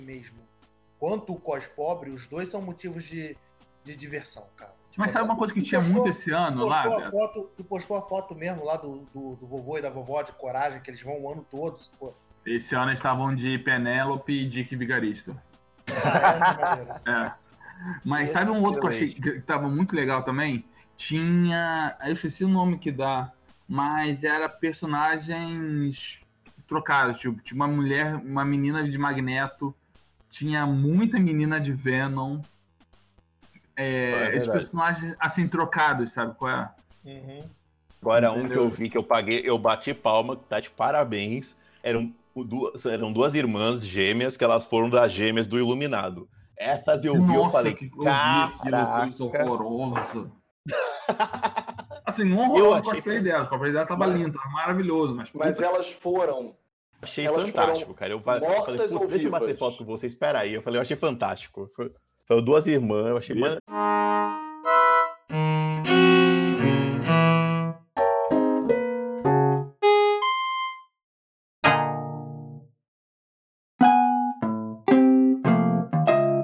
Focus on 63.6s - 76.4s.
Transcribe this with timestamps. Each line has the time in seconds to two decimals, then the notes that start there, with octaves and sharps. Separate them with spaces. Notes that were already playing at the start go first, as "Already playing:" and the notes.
63.70 G#3 D#4
64.66 B4 E5 C6
65.30 D#3
65.85 F3 C4 F#4
66.56 A#2 C#3
67.04 E3
67.97 A#4 C#5 E5 G5 A5
68.31 C4 D#4 G#4
68.65 A#3 B4
69.24 C#3 F#4 G#4 A5
69.83 G#4
70.22 C6
71.64 A#2 D3 G#4 D#5 F5 A#5
73.81 B3 F#5 G#5
74.42 A2
74.88 C4 G4
75.45 C3 F3 A3 A#3
75.93 D#2
76.07 C#2 F4 D#5 E5